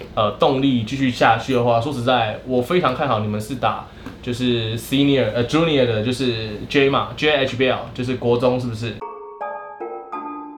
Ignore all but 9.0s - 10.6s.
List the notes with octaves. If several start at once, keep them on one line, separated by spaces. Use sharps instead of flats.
G#4 A#5 C#6
D5 G#5 A5 D#6
F4 A#4 G5
D4 F#4 A5 D#6